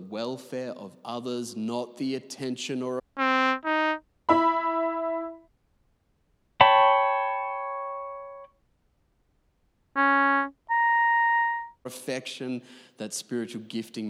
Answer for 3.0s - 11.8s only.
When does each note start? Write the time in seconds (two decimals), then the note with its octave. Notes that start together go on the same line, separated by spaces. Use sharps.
3.18 C4
3.65 D#4
4.29 E4 E5 B5
6.61 C#5 G5 A5 B5
9.97 C#4
10.71 A#5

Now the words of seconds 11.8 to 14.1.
affection that spiritual gifting